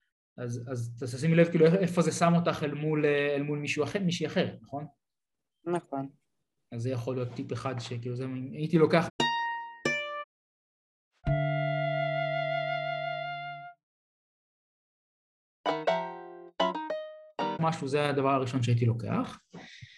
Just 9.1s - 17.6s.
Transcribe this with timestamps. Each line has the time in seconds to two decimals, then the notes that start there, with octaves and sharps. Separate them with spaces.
9.20 A#5
9.85 D5
11.27 D3 E5 F5
15.66 D#3 A4 E5 F#5 B5
15.87 F3 G4 E5 F#5 A#5
16.60 F#3 C#4 F4 E5 B5
16.75 D#4
16.90 D#5
17.39 D#3 G3 B3 A#5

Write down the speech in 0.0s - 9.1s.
אז, אז תשימי לב כאילו איפה זה שם אותך אל מול, אל מול מישהו אחר, מישהי אחרת, נכון? נכון. אז זה יכול להיות טיפ אחד שכאילו זה, הייתי לוקח